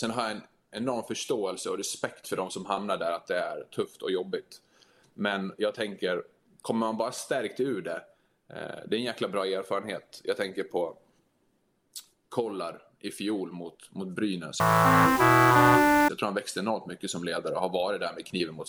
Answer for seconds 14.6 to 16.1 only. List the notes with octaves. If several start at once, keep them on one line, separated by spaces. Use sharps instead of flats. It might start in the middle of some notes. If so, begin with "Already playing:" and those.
Already playing: A2 E3
C4
B2 E4
D4